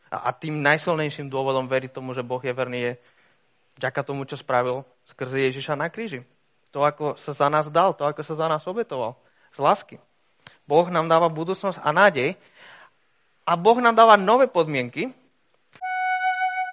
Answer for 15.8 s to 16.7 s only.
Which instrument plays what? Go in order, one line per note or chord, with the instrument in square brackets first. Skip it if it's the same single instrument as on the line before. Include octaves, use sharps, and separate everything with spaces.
[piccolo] F#5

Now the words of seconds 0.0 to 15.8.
A, a tým najsilnejším dôvodom veriť tomu, že Boh je verný, je vďaka tomu, čo spravil skrze Ježiša na kríži. To, ako sa za nás dal, to, ako sa za nás obetoval. Z lásky. Boh nám dáva budúcnosť a nádej a Boh nám dáva nové podmienky